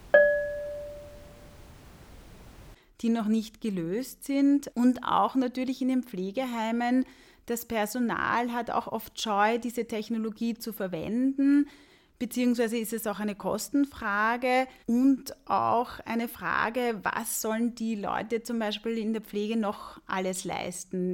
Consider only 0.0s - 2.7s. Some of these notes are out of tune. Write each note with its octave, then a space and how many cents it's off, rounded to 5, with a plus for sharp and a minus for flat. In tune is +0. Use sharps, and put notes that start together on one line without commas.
D5 -5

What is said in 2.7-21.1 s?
die noch nicht gelöst sind. Und auch natürlich in den Pflegeheimen, das Personal hat auch oft Scheu, diese Technologie zu verwenden beziehungsweise ist es auch eine Kostenfrage und auch eine Frage, was sollen die Leute zum Beispiel in der Pflege noch alles leisten?